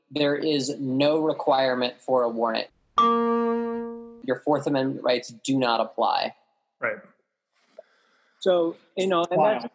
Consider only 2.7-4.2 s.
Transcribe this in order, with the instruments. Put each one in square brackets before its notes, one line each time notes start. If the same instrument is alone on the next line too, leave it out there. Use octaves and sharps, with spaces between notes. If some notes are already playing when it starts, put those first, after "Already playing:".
[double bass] A#3 [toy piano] D6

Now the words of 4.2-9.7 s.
Your Fourth Amendment rights do not apply. Right. So you know, and Wow.